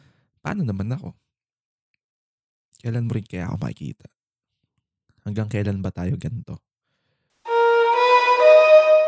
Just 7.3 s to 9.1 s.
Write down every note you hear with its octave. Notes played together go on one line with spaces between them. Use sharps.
A#4
B4
D#5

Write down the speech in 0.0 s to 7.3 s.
paano naman ako? Kailan mo rin kaya ako makikita? Hanggang kailan ba tayo ganito?